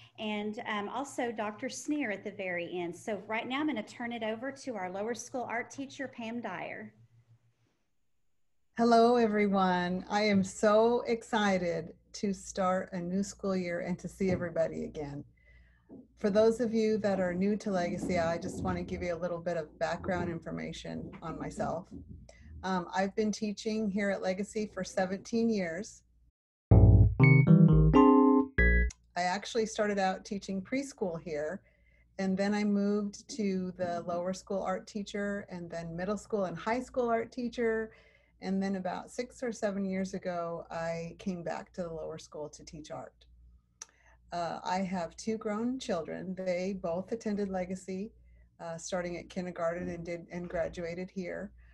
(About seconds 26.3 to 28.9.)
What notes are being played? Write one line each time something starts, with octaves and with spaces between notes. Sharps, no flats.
A#1 F#2 A2
C3 D#3 C#7
D#3 E3 G3
A1 D#3
C4 D4 G#4 A5 C6
A#1 G#6 B6